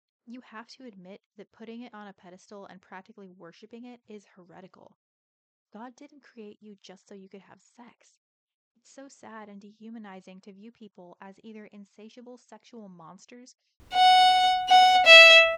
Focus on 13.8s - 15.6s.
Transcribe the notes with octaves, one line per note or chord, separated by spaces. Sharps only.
F#5
F#5
E5